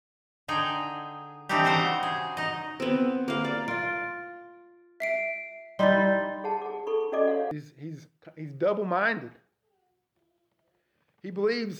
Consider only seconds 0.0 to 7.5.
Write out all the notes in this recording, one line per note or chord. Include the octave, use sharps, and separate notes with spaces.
D3 D#4 G#4 G5
E3 A3 C4 D4 D#4 G4
C#3 F#4 A#4 C5 F#5
G#4
D#4 D#5
B3 C4
A#3 F5
D5
F4 A6 D7
E5 C7 D7
G3 D#4 E4 C6 G6 A6
G#4 F#5 A5
G#4 D6
A4 B5 C#6
C#4 F#4 A4 D5 D#5 D6
C#5 F5 F#5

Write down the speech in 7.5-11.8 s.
he's, he's, he's double minded. He believes